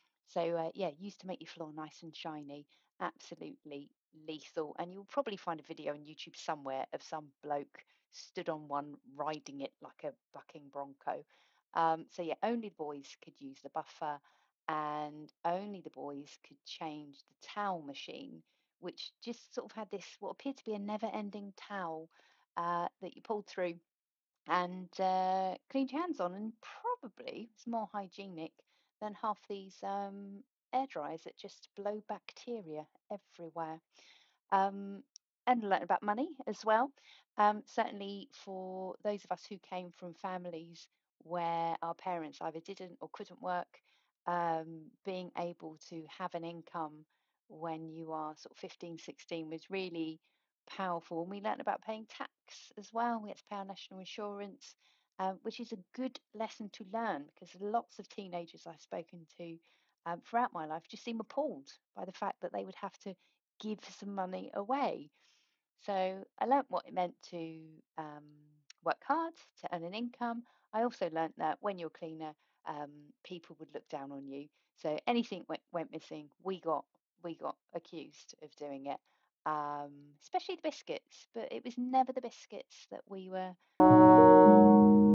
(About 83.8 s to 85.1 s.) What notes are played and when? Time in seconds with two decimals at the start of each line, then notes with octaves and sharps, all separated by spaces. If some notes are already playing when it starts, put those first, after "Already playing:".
Already playing: F#3 D#4
83.90 A#2
84.18 A#4
84.46 G#3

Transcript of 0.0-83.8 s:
so uh, yeah, used to make your floor nice and shiny. Absolutely lethal. And you'll probably find a video on YouTube somewhere of some bloke stood on one riding it like a bucking bronco. Um, so yeah, only the boys could use the buffer, and only the boys could change the towel machine, which just sort of had this what appeared to be a never-ending towel uh, that you pulled through and uh, cleaned your hands on, and probably it's more hygienic than half these um, air dryers that just blow bacteria everywhere. Um, and learn about money as well. Um, certainly for those of us who came from families where our parents either didn't or couldn't work, um, being able to have an income when you are sort of 15, 16 was really powerful. And we learned about paying tax as well. We had to pay our national insurance, um, which is a good lesson to learn because lots of teenagers I've spoken to um, throughout my life just seem appalled by the fact that they would have to give some money away. So I learnt what it meant to um, work hard to earn an income. I also learnt that when you're cleaner, um, people would look down on you. So anything went, went missing, we got we got accused of doing it, um, especially the biscuits. But it was never the biscuits that we were